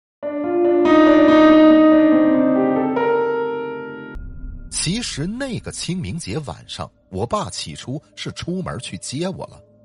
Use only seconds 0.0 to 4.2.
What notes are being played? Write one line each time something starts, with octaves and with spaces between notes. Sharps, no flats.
D4
F4
D4
D#4
D4
D#4
D#4
D#4
D4
C4
D#4
G4
A4
A#4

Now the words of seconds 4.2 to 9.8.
其实那个清明节晚上，我爸起初是出门去接我了，